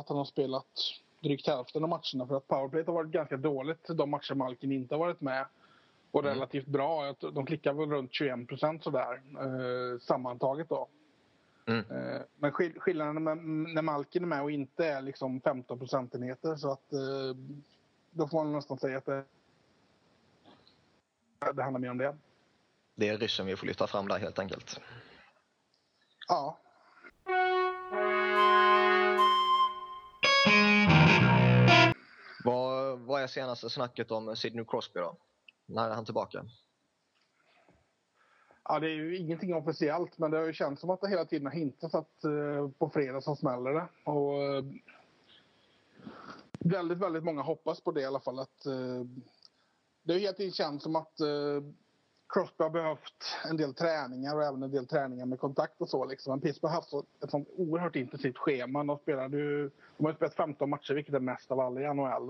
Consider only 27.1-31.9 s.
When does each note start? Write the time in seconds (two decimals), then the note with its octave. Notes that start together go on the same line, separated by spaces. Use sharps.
27.28 F#4
27.93 G#3 F#4
28.36 C6
29.18 C6
30.24 C#5
30.46 G#3
30.87 F2 D#3
31.06 D#3 G#3
31.20 B1
31.68 E4 F4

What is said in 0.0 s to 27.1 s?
Att han har spelat drygt hälften av matcherna. För att powerplayet har varit ganska dåligt de matcher Malkin inte har varit med. Och mm. relativt bra. De klickar väl runt 21 procent sådär eh, sammantaget då. Mm. Eh, men skill skillnaden med, när Malkin är med och inte är liksom 15 procentenheter så att eh, då får man nästan säga att det, det handlar mer om det. Det är ryssen vi får lyfta fram där helt enkelt. Ja.